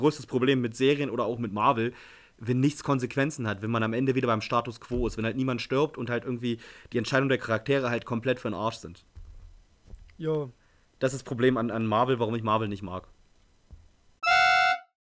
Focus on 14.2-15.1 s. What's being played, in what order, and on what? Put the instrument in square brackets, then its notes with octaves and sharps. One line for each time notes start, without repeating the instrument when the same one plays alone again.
[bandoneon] E6
F5
F#5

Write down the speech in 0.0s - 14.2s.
größtes Problem mit Serien oder auch mit Marvel, wenn nichts Konsequenzen hat, wenn man am Ende wieder beim Status quo ist, wenn halt niemand stirbt und halt irgendwie die Entscheidungen der Charaktere halt komplett für den Arsch sind. Jo, Das ist das Problem an, an Marvel, warum ich Marvel nicht mag.